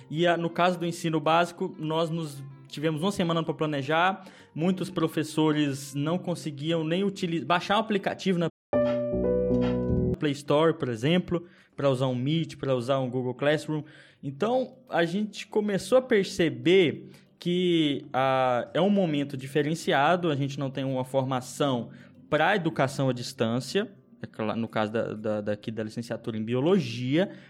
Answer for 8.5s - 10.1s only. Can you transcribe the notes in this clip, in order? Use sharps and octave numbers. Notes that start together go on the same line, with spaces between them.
B2 D5
B1
B4
B2
E1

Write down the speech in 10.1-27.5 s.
Play Store, por exemplo, para usar um Meet, para usar um Google Classroom. Então, a gente começou a perceber que ah, é um momento diferenciado, a gente não tem uma formação para educação à distância, é no caso da, da, daqui da licenciatura em biologia,